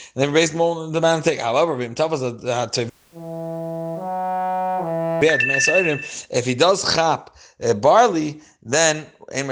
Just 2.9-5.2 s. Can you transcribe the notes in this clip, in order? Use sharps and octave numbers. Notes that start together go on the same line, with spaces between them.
E3
F#3
E3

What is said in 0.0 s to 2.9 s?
And then based on the man take. However,